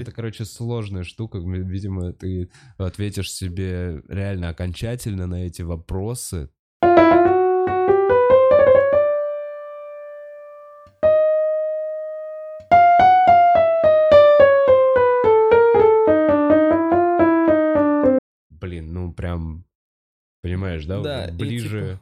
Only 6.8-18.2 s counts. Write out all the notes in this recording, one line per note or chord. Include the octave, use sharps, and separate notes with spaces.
F4
E4
F4
F#4
F#4
G4
B4
C5
D5
C#5
C5
C#5
D5
D#5
F5
F#5
F5
E5
D#5
D5
C#5
C5
B4
A4
A#4
G#4
A4
D#4
D4
D#4
E4
F4
E4
D#4
D4
C4